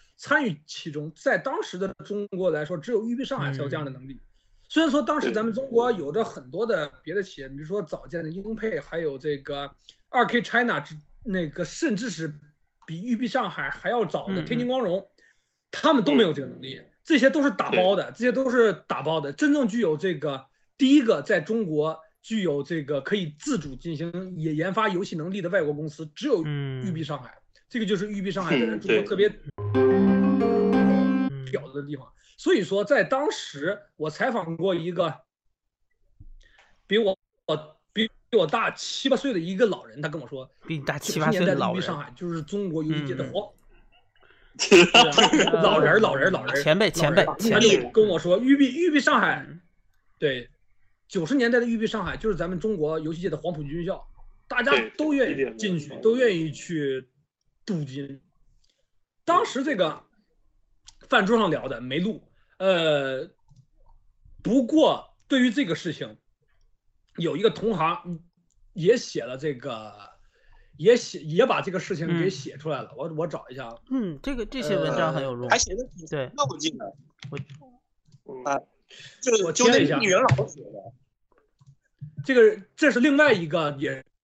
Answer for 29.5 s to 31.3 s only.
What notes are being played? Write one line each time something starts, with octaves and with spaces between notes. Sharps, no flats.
G#2
C4 G4
G3
G3 C4
C#4
A#3 G#4
G3
G3 C4
C#5
C#4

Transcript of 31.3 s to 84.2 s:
屌的地方。所以说，在当时我采访过一个比我我。比我大七八岁的一个老人，他跟我说，比你大七八岁的老人，上海就是中国游戏界的黄，老人老人老人前辈前辈前辈跟我说，玉璧玉璧上海，对，九十年代的玉璧上海就是咱们中国游戏界的黄埔军校，大家都愿意进去，都愿意去镀金。当时这个饭桌上聊的没录，呃，不过对于这个事情。有一个同行也写了这个，也写也把这个事情给写出来了。我我找一下。嗯，这个这些文章很有用，还写的挺对，那不近的。我啊，这个我就那议员老写的。这个这是另外一个也